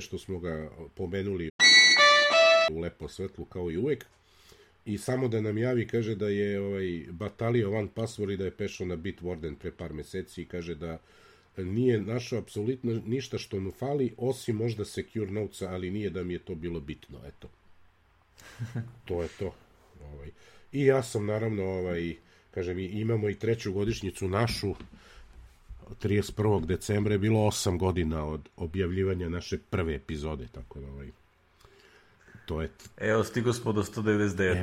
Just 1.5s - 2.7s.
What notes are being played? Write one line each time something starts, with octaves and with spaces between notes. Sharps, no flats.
B6 C#7
D5
E5